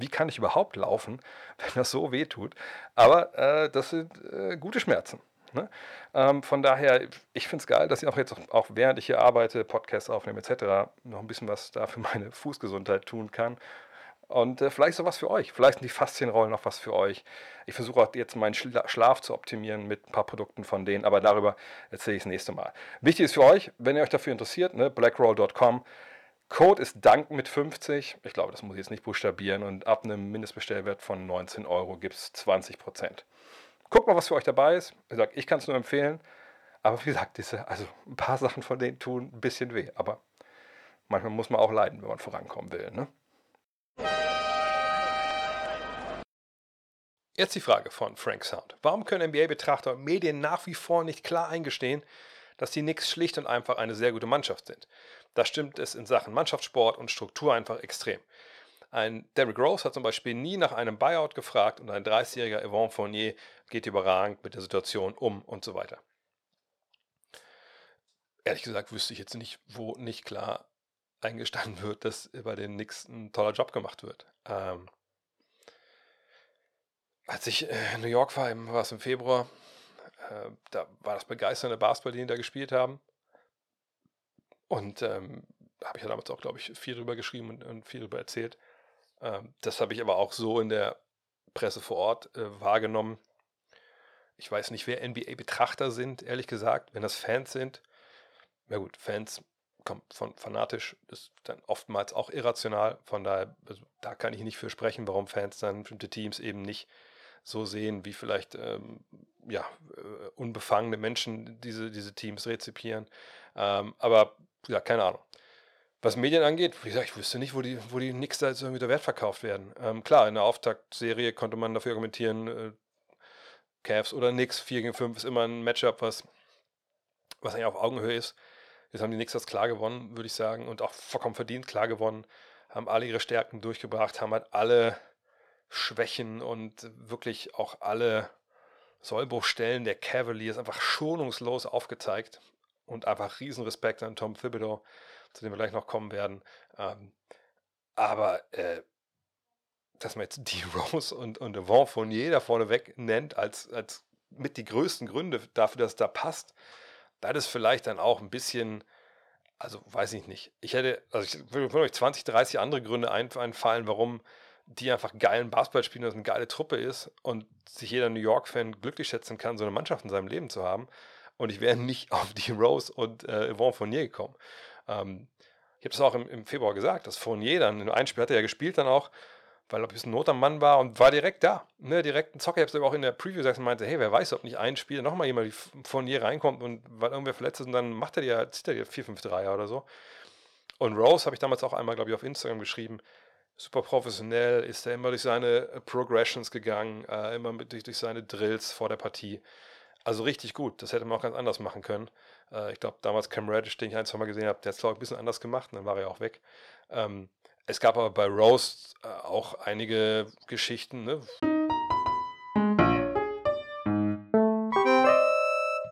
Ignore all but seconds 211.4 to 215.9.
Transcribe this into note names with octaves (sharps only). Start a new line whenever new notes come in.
D#4
A#5
B5
B5
G#3
A#1
C#5
G#4
D5
G#2
A3
G4 B5 C#6
C4 G5
C5 D5 D#5 E6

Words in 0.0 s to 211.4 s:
Wie kann ich überhaupt laufen, wenn das so weh tut? Aber äh, das sind äh, gute Schmerzen. Ne? Ähm, von daher, ich finde es geil, dass ich auch jetzt, auch während ich hier arbeite, Podcasts aufnehme etc., noch ein bisschen was da für meine Fußgesundheit tun kann. Und äh, vielleicht sowas für euch. Vielleicht sind die Faszienrollen noch was für euch. Ich versuche auch jetzt meinen Schla Schlaf zu optimieren mit ein paar Produkten von denen, aber darüber erzähle ich das nächste Mal. Wichtig ist für euch, wenn ihr euch dafür interessiert, ne, blackroll.com. Code ist Dank mit 50. Ich glaube, das muss ich jetzt nicht buchstabieren. Und ab einem Mindestbestellwert von 19 Euro gibt es 20 Prozent. Guckt mal, was für euch dabei ist. Ich sage, ich kann es nur empfehlen. Aber wie gesagt, diese, also ein paar Sachen von denen tun ein bisschen weh. Aber manchmal muss man auch leiden, wenn man vorankommen will. Ne? Jetzt die Frage von Frank Sound. Warum können NBA-Betrachter und Medien nach wie vor nicht klar eingestehen, dass die Knicks schlicht und einfach eine sehr gute Mannschaft sind? Da stimmt es in Sachen Mannschaftssport und Struktur einfach extrem. Ein Derrick Rose hat zum Beispiel nie nach einem Buyout gefragt und ein 30-jähriger Yvonne Fournier geht überragend mit der Situation um und so weiter. Ehrlich gesagt wüsste ich jetzt nicht, wo nicht klar eingestanden wird, dass bei den Knicks ein toller Job gemacht wird. Ähm, als ich äh, in New York war, war es im Februar, äh, da war das begeisternde Basketball, den die da gespielt haben. Und ähm, habe ich ja damals auch, glaube ich, viel drüber geschrieben und, und viel drüber erzählt. Ähm, das habe ich aber auch so in der Presse vor Ort äh, wahrgenommen. Ich weiß nicht, wer NBA-Betrachter sind, ehrlich gesagt. Wenn das Fans sind, na gut, Fans kommt von fanatisch, ist dann oftmals auch irrational. Von daher, also, da kann ich nicht für sprechen, warum Fans dann bestimmte Teams eben nicht so sehen, wie vielleicht ähm, ja, äh, unbefangene Menschen diese, diese Teams rezipieren. Ähm, aber ja, keine Ahnung. Was Medien angeht, wie gesagt, ich wüsste nicht, wo die, wo die Knicks da jetzt irgendwie der Wert verkauft werden. Ähm, klar, in der Auftaktserie konnte man dafür argumentieren, äh, Cavs oder Knicks 4 gegen 5 ist immer ein Matchup, was, was eigentlich auf Augenhöhe ist. Jetzt haben die Knicks das klar gewonnen, würde ich sagen, und auch vollkommen verdient klar gewonnen, haben alle ihre Stärken durchgebracht, haben halt alle Schwächen und wirklich auch alle Sollbruchstellen der Cavaliers einfach schonungslos aufgezeigt und einfach Riesenrespekt an Tom Thibodeau, zu dem wir gleich noch kommen werden. Ähm, aber äh, dass man jetzt die Rose und, und Vaughn Fournier da vorne weg nennt, als, als mit die größten Gründe dafür, dass es da passt, das ist vielleicht dann auch ein bisschen, also weiß ich nicht. Ich hätte, also ich würde euch 20, 30 andere Gründe einfallen, warum die einfach geilen Basketball spielen, dass eine geile Truppe ist und sich jeder New York-Fan glücklich schätzen kann, so eine Mannschaft in seinem Leben zu haben. Und ich wäre nicht auf die Rose und äh, Yvonne Fournier gekommen. Ähm, ich habe das auch im, im, Februar gesagt, dass Fournier dann, in einem Spiel hat er ja gespielt dann auch, weil er ein bisschen Not am Mann war und war direkt da. Ne, direkt ein Zocker. Ich habe es auch in der Preview gesagt und meinte, hey, wer weiß, ob nicht ein Spiel nochmal jemand von hier reinkommt und weil irgendwer verletzt ist und dann macht er dir, zieht er dir 4, 5, 3 oder so. Und Rose habe ich damals auch einmal, glaube ich, auf Instagram geschrieben, super professionell, ist er immer durch seine Progressions gegangen, äh, immer mit, durch, durch seine Drills vor der Partie. Also richtig gut. Das hätte man auch ganz anders machen können. Äh, ich glaube, damals Cam Reddish, den ich ein, zwei Mal gesehen habe, der hat es, glaube ich, ein bisschen anders gemacht und dann war er auch weg. Ähm, es gab aber bei Rose äh, auch einige Geschichten, ne,